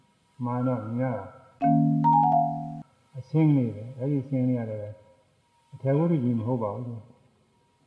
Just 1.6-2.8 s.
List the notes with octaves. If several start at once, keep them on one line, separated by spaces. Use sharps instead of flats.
D#3 A#3 C#4 F5
A#5
G#5
F#5
F5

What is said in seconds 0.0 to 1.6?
မှန်တော့မြင်ရတာ